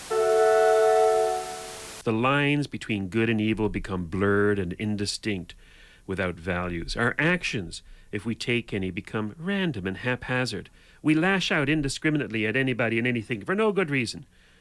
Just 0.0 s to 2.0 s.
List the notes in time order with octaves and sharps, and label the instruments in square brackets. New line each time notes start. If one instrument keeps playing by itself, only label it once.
[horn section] F#4 A4 E5 F#5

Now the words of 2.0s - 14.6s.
The lines between good and evil become blurred and indistinct without values. Our actions, if we take any, become random and haphazard. We lash out indiscriminately at anybody and anything for no good reason.